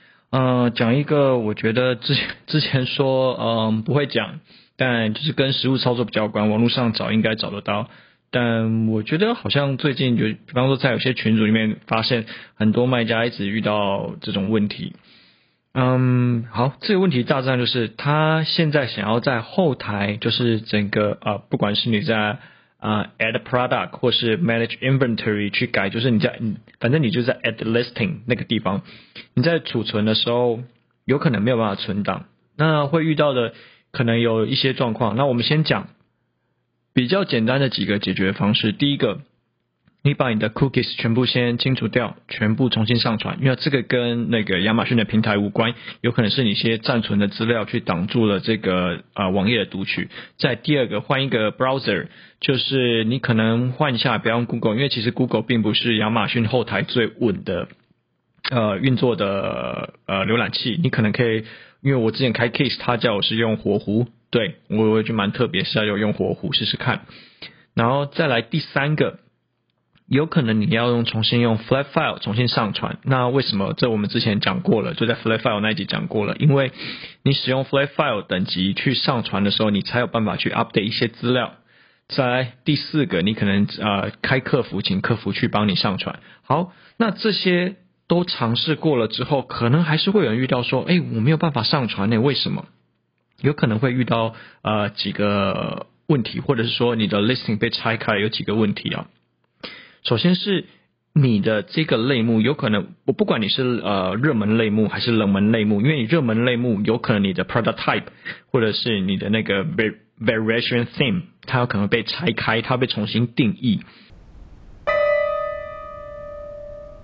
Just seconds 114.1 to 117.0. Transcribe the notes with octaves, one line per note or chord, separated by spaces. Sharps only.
D5 D#5 D#6 B6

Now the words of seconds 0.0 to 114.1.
嗯、讲一个我觉得之前之前说嗯、不会讲，但就是跟实物操作比较关，网络上找应该找得到。但我觉得好像最近就比方说在有些群组里面发现很多卖家一直遇到这种问题。嗯，好，这个问题大致上就是他现在想要在后台，就是整个啊、不管是你在。啊、，add product 或是 manage inventory 去改，就是你在，反正你就在 add listing 那个地方，你在储存的时候有可能没有办法存档，那会遇到的可能有一些状况。那我们先讲比较简单的几个解决方式，第一个。你把你的 cookies 全部先清除掉，全部重新上传，因为这个跟那个亚马逊的平台无关，有可能是你一些暂存的资料去挡住了这个啊、呃、网页的读取。再第二个，换一个 browser，就是你可能换一下，不要用 Google，因为其实 Google 并不是亚马逊后台最稳的 呃运作的呃浏览器。你可能可以，因为我之前开 case，他叫我是用火狐，对我我觉得蛮特别，是要用火狐试试看。然后再来第三个。有可能你要用重新用 flat file 重新上传，那为什么？这我们之前讲过了，就在 flat file 那一集讲过了。因为 你使用 flat file 等级去上传的时候，你才有办法去 update 一些资料。再来第四个，你可能呃开客服，请客服去帮你上传。好，那这些都尝试过了之后，可能还是会有人遇到说，哎，我没有办法上传呢？为什么？有可能会遇到呃几个问题，或者是说你的 listing 被拆开有几个问题啊。首先是 你的这个类目有可能，我不管你是呃热门类目还是冷门类目，因为你热门类目有可能你的 product type 或者是你的那个 variation theme，它有可能被拆开，它被重新定义。